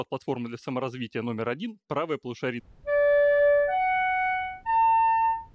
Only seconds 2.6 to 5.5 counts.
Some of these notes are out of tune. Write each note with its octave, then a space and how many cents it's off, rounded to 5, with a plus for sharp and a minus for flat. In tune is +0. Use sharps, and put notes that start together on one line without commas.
D5 -25
F#5 +10
A5 +45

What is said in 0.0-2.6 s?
от платформы для саморазвития номер один «Правое полушарие